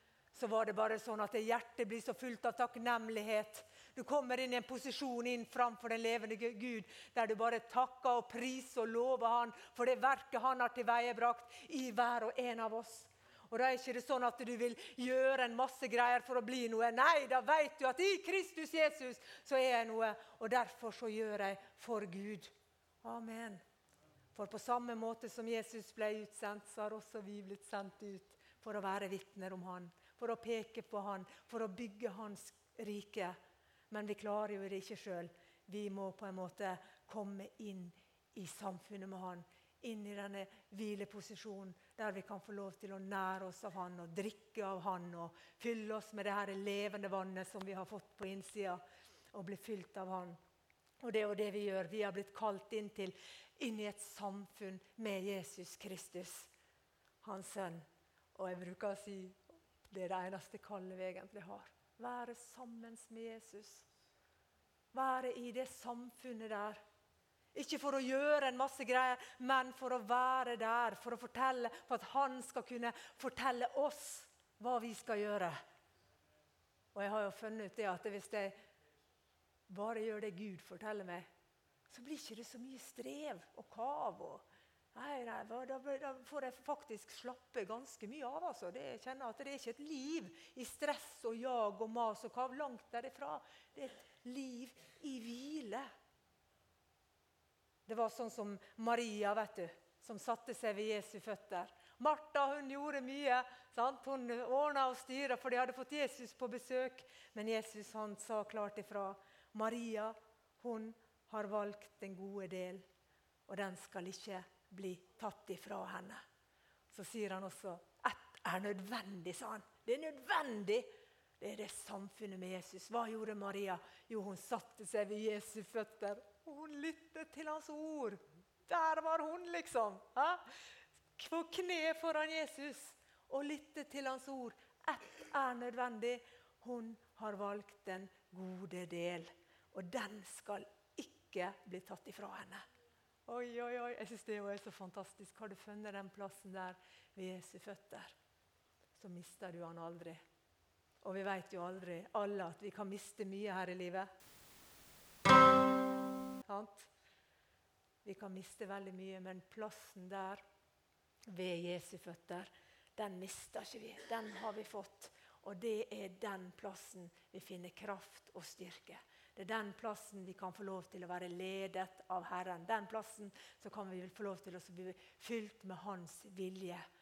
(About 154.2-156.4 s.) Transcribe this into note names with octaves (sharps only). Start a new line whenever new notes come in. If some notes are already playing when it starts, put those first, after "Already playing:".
G3 C4